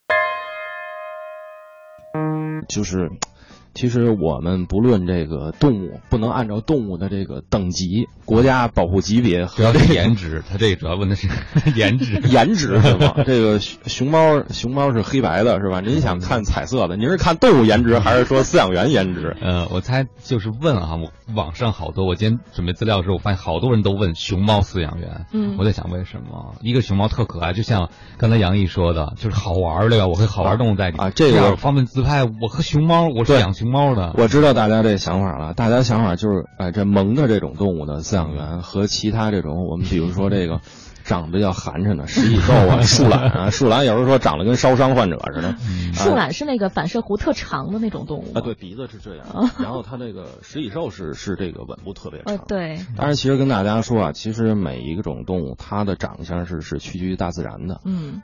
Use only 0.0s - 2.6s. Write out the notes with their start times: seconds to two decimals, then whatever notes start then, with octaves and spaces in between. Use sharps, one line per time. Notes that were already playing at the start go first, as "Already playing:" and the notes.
0.10 D#5 F5 C6 G#6 A6 C7
2.14 D#3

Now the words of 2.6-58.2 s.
就是，其实我们不论这个动物，不能按照动物的这个等级、国家保护级别主要是颜值，他这个主要问的是颜值，颜值 是吗？这个熊熊猫，熊猫是黑白的，是吧？您想看彩色的，您是看动物颜值，还是说饲养员颜值？呃，我猜就是问啊，我网上好多，我今天准备资料的时候，我发现好多人都问熊猫饲养员。嗯我在想为什么一个熊猫特可爱，就像刚才杨毅说的，就是好玩儿对吧？我会好玩动物在一起啊这个样方便自拍。我和熊猫，我是养熊猫的。我知道大家这想法了，大家想法就是，哎，这萌的这种动物的饲养员和其他这种，我们比如说这个长得比较寒碜的食蚁兽啊、 树懒啊，树懒有时候说长得跟烧伤患者似的，树懒是那个反射弧特长的那种动物。啊，对，鼻子是这样，然后它这个食蚁兽是是这个吻部特别长。呃，对，当然，其实跟大家说啊，其实每一种动物它的长相是是屈居于大自然的。嗯。